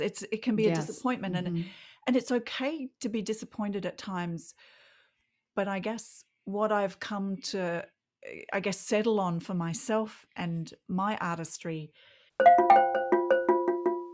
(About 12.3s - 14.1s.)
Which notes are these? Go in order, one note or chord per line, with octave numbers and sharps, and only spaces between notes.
C5
F5
F4
G5
C5
C5
F4
C5
F4
F4
F4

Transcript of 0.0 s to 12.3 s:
It's it can be yes. a disappointment mm-hmm. and and it's okay to be disappointed at times but i guess what i've come to i guess settle on for myself and my artistry